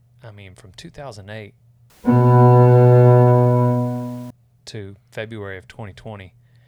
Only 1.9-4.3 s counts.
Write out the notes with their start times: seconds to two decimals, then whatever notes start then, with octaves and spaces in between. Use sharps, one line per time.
2.05 B2 B3